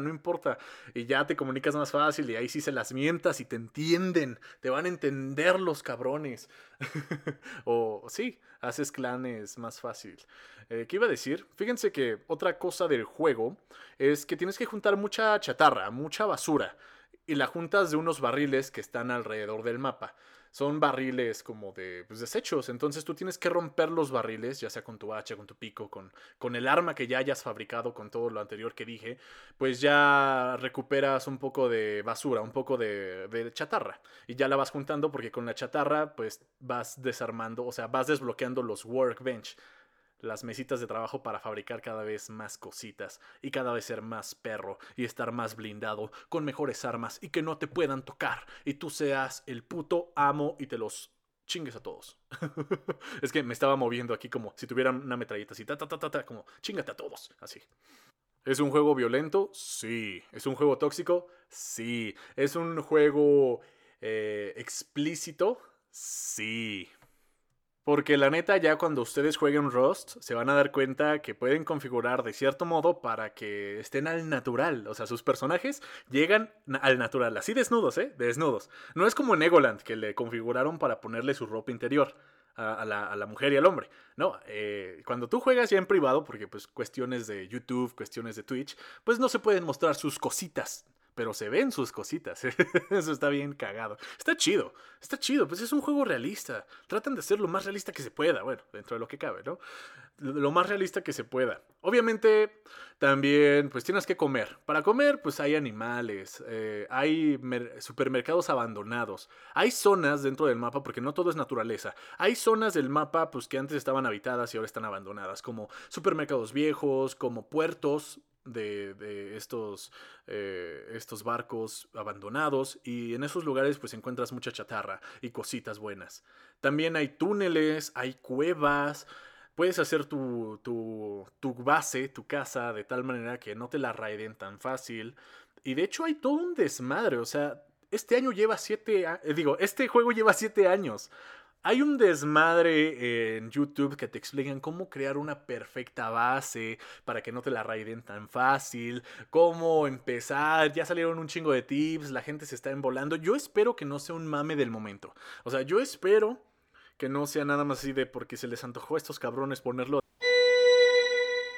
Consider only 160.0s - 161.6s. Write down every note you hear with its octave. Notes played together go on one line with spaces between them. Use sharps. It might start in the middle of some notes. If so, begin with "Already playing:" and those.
B4 B6